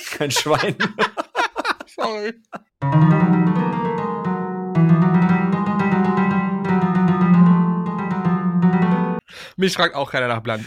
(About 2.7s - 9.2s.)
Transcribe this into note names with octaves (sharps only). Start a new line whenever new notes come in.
C#3
D#3
F3
G3
F#3
G3
A3
A#3 B3
A#3
A3
G#3
F#3
E3
F3
F#3
G3
F#3
G3
G#3
G#3
G3
F#3
G#3
G3
G3
F#3 G3
F3
F#3
F3
G3
G#3
A3
G#3
G3
F#3
F3
F#3
G3
A3
B3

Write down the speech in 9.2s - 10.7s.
Mich fragt auch keiner nach Blunt.